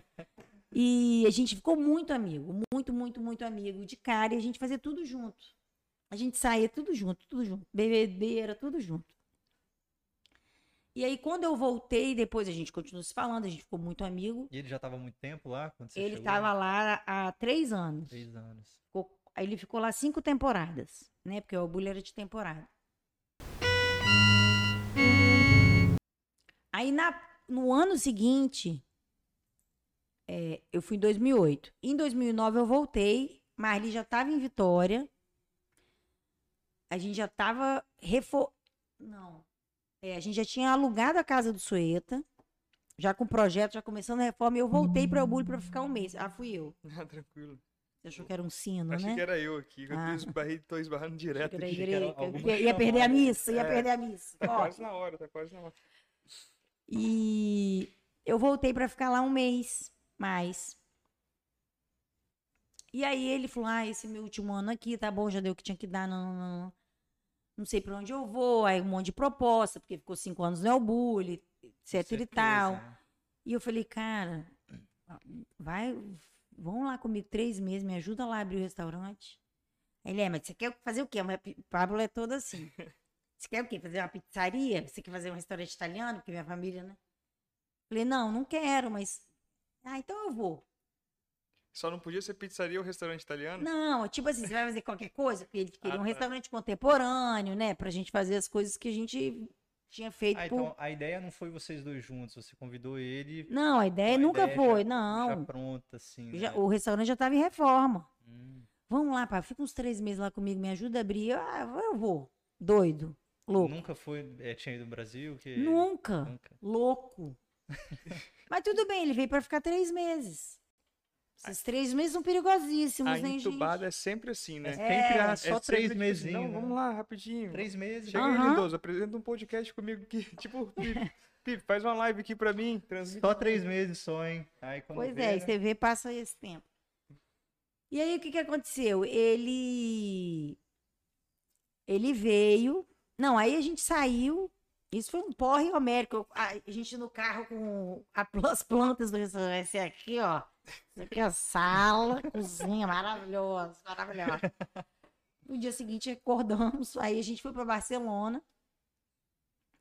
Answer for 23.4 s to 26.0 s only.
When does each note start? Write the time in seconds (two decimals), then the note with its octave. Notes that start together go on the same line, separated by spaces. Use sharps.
23.62 F#2 B4
24.02 G#2 B5 F6
24.96 G2 B3 C#4 C#7
25.42 G#1 F2 C3